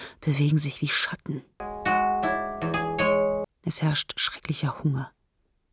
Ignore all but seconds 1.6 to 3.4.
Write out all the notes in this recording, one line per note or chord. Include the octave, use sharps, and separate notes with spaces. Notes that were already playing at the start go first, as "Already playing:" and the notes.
Already playing: G#3 F#4 G#4
G#3 F#4
D4 E4
E2
G#4
G#3 C#5